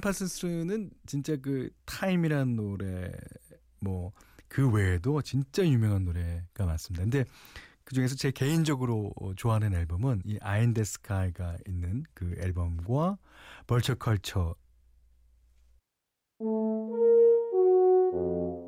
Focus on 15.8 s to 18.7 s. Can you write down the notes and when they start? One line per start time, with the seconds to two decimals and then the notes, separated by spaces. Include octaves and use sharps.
16.41 A3
16.89 A#4
17.52 F#4
18.12 F2